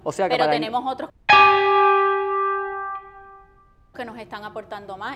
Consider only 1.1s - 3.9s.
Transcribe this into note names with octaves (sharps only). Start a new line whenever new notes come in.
G4 G#5